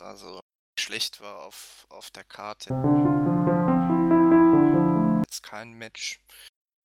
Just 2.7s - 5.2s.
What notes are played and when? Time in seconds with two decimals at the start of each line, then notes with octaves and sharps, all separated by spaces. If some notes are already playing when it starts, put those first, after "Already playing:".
Already playing: C3
2.84 D3
3.05 F4
3.26 F3
3.47 F3
3.68 C4
3.90 E4
4.11 E4
4.31 E4
4.53 D3
4.74 F3
4.96 A3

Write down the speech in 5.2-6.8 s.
jetzt kein Match.